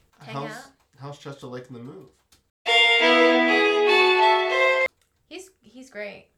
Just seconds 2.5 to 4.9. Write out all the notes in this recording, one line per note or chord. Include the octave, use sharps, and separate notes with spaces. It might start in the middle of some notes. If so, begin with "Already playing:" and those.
A#4 F5
B3 E4
G#4
F#4 A5
E5
C5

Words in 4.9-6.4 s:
He's he's great.